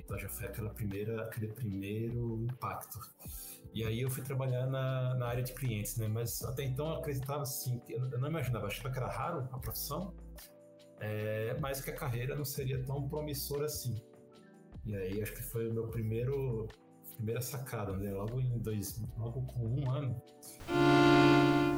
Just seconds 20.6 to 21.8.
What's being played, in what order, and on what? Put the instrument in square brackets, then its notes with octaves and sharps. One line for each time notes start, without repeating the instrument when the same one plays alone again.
[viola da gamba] C#3 D4 F4